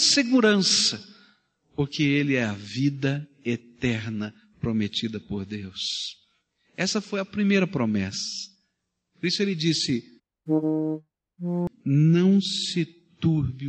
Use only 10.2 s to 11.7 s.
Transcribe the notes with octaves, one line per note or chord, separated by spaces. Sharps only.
D#3
D#3
F3